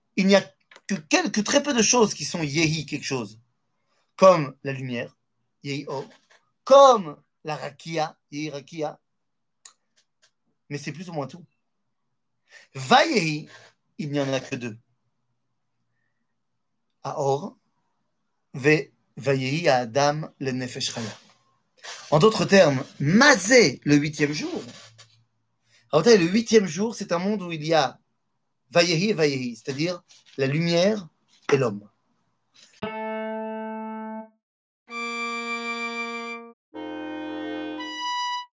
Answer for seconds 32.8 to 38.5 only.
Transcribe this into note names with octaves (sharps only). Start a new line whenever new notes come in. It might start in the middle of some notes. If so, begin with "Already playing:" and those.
A3 A4
A#3 D6
F2 D#4
B5